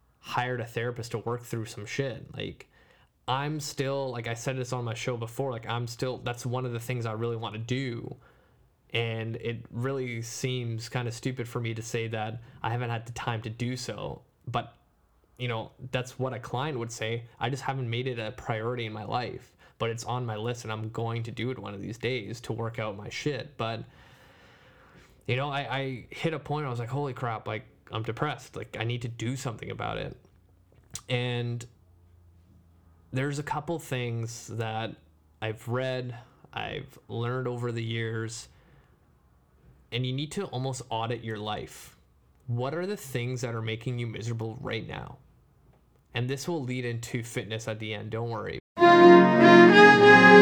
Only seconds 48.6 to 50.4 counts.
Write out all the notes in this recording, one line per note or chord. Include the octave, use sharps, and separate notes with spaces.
C#3 F#3 A#3 D#4 F4
F4
G#4
A#2 F#3 C4 G#4